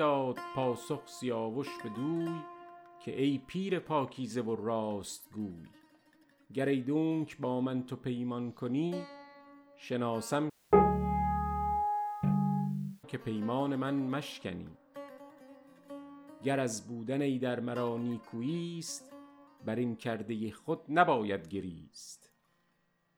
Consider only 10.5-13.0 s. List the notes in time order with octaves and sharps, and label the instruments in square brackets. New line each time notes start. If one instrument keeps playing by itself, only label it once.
[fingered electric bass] D2 F#3 G#3 [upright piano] G#4
[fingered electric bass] D3 G3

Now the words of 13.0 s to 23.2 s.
که پیمان من مشکنی. گر از بودن ایدر مرا نیکوییست بر این کرده خود نباید گریست.